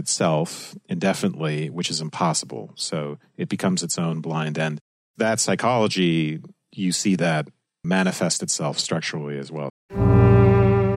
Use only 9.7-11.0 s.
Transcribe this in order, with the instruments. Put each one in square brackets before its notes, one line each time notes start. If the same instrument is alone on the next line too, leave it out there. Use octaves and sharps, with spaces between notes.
[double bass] A#1 F#2 [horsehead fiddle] G3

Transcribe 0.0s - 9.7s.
itself indefinitely, which is impossible. So it becomes its own blind end. That psychology, you see that manifest itself structurally as well.